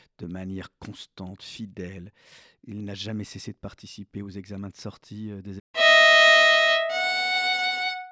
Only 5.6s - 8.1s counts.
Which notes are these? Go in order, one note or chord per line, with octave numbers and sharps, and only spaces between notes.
D#5 E5
F#5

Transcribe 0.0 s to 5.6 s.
de manière constante, fidèle. Il n'a jamais cessé de participer aux examens de sortie des